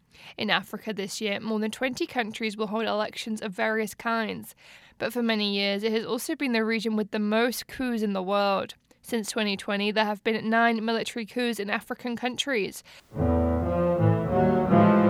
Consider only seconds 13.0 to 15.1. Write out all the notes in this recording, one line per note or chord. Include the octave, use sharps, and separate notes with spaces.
E2 A2
F3
A2 E3
D#2 F#3 G3 A#3
A2 E3 F3 G3 G#3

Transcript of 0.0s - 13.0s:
In Africa this year, more than 20 countries will hold elections of various kinds, but for many years it has also been the region with the most coups in the world. Since 2020, there have been nine military coups in African countries.